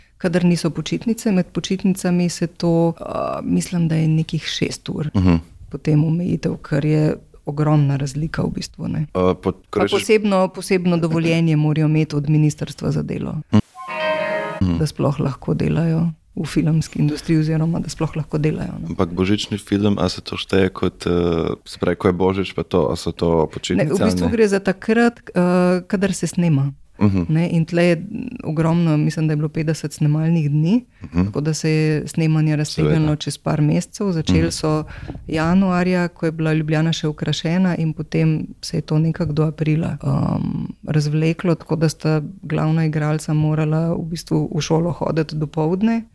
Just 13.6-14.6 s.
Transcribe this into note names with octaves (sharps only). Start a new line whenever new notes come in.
F#5 C6
F3 G#3 B3 D#5 A#5
G2 F#3 C5
D#3 F3 G#3 A#4 D5 D#5
E4 G#4 C#5